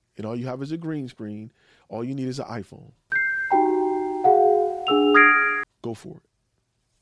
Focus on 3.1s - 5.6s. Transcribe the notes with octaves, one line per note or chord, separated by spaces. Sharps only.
G6 C7
D#4 F#4 G4 G5 A#5
F#4 G#4 F5 F#5
D4 G#4 E6 F7
D#6 F6 G#6 A#6 C7 D7